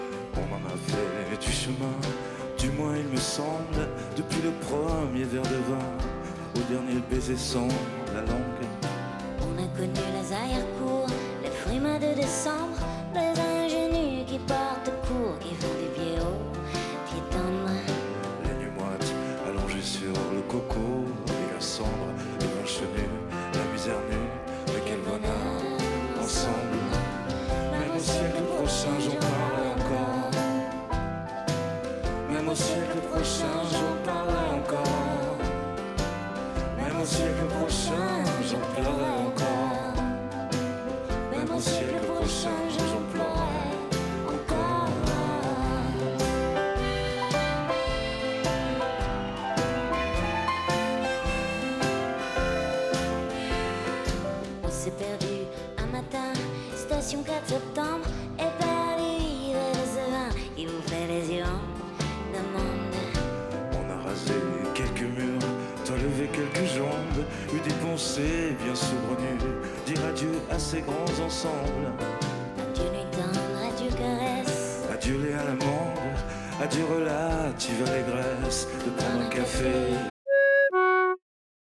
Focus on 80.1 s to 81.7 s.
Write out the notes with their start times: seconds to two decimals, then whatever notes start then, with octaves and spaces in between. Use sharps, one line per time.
80.28 C#5
80.72 F#4